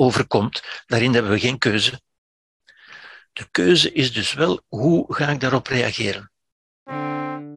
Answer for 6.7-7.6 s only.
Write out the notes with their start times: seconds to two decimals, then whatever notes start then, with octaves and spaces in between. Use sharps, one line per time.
6.88 D3 C4